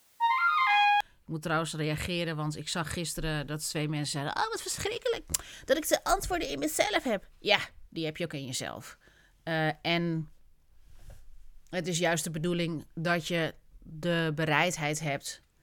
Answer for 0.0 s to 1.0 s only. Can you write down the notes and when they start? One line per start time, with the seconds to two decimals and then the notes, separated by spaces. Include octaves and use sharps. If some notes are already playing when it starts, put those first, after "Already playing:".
0.20 A#5
0.29 C6
0.38 F6
0.48 D#6
0.58 C6
0.67 G#5